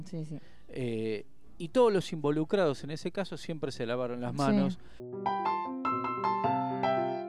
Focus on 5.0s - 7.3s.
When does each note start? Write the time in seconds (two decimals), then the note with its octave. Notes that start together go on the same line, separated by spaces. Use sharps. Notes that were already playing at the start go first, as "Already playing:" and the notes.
Already playing: B2
5.13 G3
5.26 G5 B5
5.39 F4
5.45 A5 C6
5.65 C4
5.85 C6 E6
5.92 B2
6.04 C6 E6
6.17 G3
6.24 A5 C6
6.44 C3 F5 A5
6.70 G3
6.83 E5 G5
6.97 F4